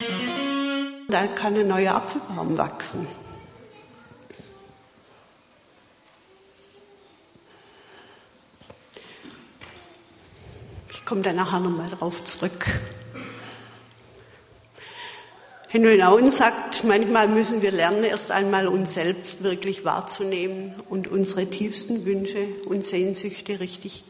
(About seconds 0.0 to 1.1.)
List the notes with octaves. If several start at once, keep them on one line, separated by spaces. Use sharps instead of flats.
A#3
F#3
B3
F4
C#4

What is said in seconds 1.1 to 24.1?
da kann ein neuer Apfelbaum wachsen. Ich komme da nachher nochmal drauf zurück. Henry Nouwen sagt, manchmal müssen wir lernen, erst einmal uns selbst wirklich wahrzunehmen und unsere tiefsten Wünsche und Sehnsüchte richtig